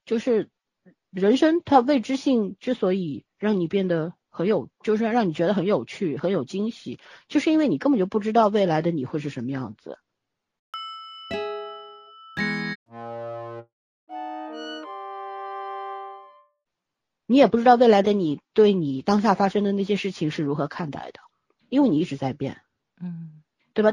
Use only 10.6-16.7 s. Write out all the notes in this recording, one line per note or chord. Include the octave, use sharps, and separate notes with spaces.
E6
G#4 E5
E3 G#3 B3 G#6 A#6 C#7
A#2
D#4 F#5 A5
A#3 F#6
G4 D5 C6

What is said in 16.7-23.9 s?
你也不知道未来的你对你当下发生的那些事情是如何看待的，因为你一直在变。嗯，对吧？